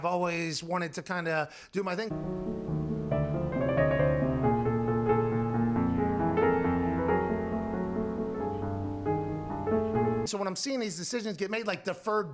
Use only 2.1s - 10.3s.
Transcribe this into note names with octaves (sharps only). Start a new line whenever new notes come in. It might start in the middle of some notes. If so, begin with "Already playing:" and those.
Already playing: D#3 F#3 E5
F#3
A3
D#2
A3
D2 D5 E5
F3
C5
C3 C#5
D5
D2 C#5 D#5
C#5
D2 C5 D5
C3
A#2 G#4
A#2 A4
A#2 A4
G#4
A#2 A4
A#2
A#2
F2
G#3
E3
A4
F2 G#4 A#4
F2
E3
B4
F#3 G#4 A#4
A3
A3
F#3
A3
A3
A4
G2 G#4
G2
G2
D#3 G#4
D#3
G2
A4
A3 G#4
A#2 G#4
A4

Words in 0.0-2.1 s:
always wanted to kind of do my thing.